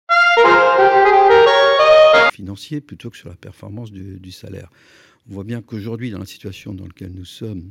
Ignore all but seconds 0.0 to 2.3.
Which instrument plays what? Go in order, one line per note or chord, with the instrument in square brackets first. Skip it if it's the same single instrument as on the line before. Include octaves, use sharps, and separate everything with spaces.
[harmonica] F5
A#4
F4 G#4 C5
G4
G#4
G4
A#4
C#5
D#5
A#4 C#5 F5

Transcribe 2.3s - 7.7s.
financiers plutôt que sur la performance du, du salaire. On voit bien qu'aujourd'hui, dans la situation dans laquelle nous sommes,